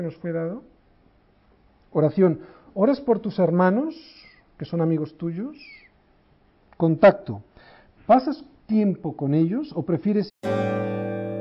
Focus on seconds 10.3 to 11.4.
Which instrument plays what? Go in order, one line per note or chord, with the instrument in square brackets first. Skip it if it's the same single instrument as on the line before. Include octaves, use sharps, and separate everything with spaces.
[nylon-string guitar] A2 G3 B3 D4